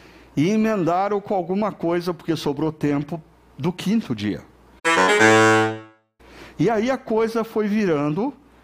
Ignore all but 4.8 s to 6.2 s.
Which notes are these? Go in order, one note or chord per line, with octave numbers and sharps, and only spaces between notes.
E3
F#2
G#3
A2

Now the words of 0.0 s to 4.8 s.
e emendaram com alguma coisa, porque sobrou tempo do quinto dia.